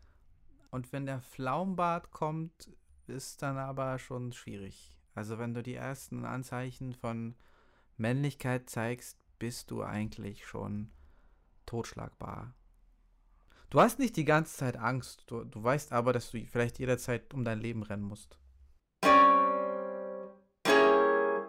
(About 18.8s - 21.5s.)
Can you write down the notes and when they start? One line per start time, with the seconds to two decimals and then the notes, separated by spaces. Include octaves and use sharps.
19.03 G3 C4 C#4 D5
20.65 G3 A#3 C#4 E4 G#4 C#5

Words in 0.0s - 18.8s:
Und wenn der Flaumbart kommt, ist dann aber schon schwierig. Also wenn du die ersten Anzeichen von Männlichkeit zeigst, bist du eigentlich schon totschlagbar. Du hast nicht die ganze Zeit Angst. Du, du weißt aber, dass du vielleicht jederzeit um dein Leben rennen musst.